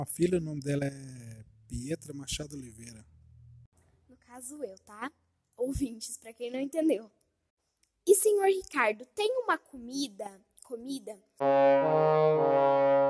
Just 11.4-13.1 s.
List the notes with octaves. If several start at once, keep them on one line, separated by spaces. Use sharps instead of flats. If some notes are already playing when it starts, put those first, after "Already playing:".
Already playing: C#3
D#3
C#3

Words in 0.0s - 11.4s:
uma filha, o nome dela é Pietra Machado Oliveira. No caso eu, tá? Ouvintes, para quem não entendeu. E senhor Ricardo, tem uma comida, comida,